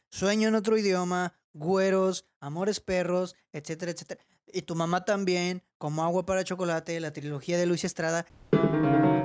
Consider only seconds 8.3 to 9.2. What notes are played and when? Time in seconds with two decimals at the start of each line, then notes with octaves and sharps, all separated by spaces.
8.53 E3
8.63 E3
8.73 D#3
8.83 C#3
8.93 D#3
9.03 F#3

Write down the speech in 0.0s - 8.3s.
Sueño en otro idioma, Güeros, Amores Perros, etcétera, etcétera. Y tu mamá también, como Agua para Chocolate, la trilogía de Luis Estrada.